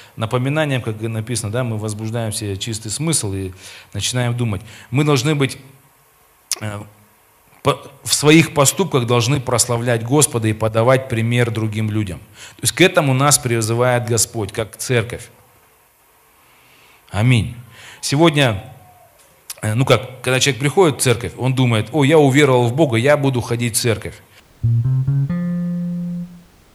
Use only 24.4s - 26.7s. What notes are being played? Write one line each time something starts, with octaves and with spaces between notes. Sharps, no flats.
A#2
C3
C#3
F3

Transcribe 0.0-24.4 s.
напоминанием, как написано, да, мы возбуждаем себе чистый смысл и начинаем думать. Мы должны быть э, в своих поступках должны прославлять Господа и подавать пример другим людям. То есть к этому нас призывает Господь, как церковь. Аминь. Сегодня, э, ну как, когда человек приходит в церковь, он думает, о, я уверовал в Бога, я буду ходить в церковь.